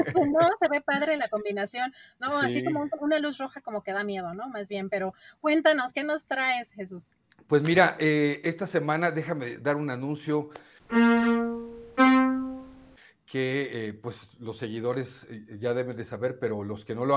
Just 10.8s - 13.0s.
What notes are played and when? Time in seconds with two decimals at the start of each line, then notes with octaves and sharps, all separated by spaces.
10.93 A#3
11.98 C4